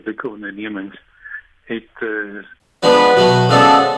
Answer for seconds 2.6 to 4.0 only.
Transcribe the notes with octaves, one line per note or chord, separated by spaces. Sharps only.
F3 G#3 B3 D4 B4
B2 F#3 A3
C#3 F3 G#3 B3 D4 A4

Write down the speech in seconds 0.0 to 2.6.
bekoornemings het uh,